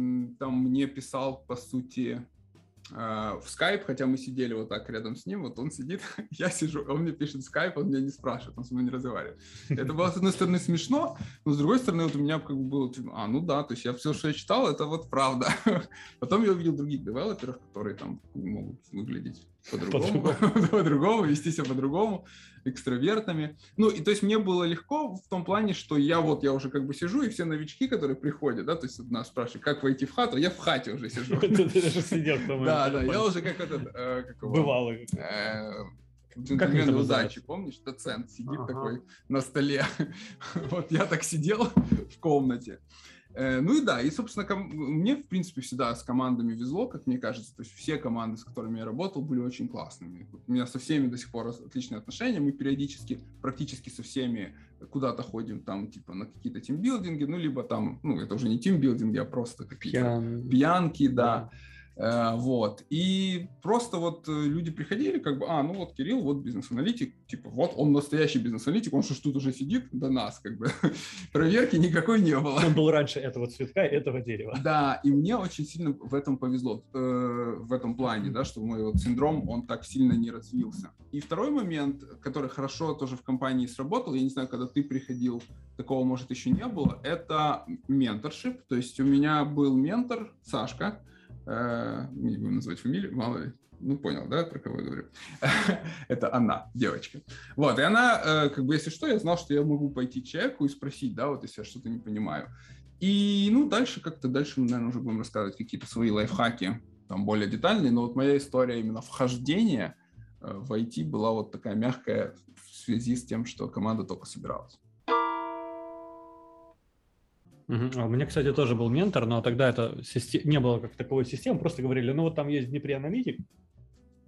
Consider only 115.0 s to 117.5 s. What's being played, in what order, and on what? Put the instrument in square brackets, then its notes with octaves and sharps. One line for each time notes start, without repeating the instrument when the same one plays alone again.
[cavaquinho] E4 A#4 D6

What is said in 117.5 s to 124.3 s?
Uh-huh. У меня, кстати, тоже был ментор, но тогда это систем... не было как таковой системы, просто говорили, ну вот там есть в Днепре аналитик,